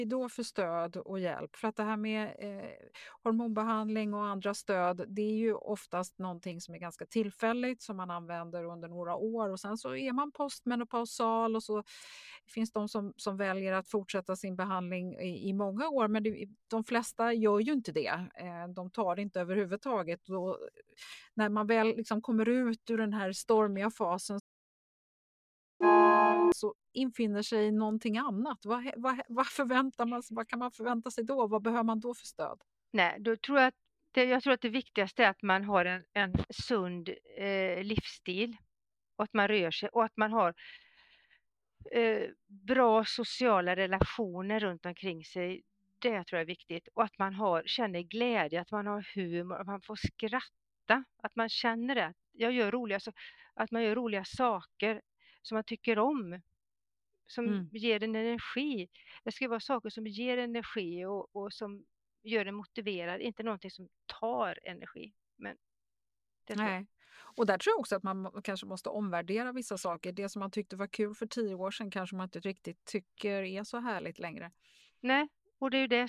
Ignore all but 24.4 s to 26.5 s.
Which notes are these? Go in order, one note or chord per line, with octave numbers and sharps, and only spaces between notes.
G#3 A3 F4 G#5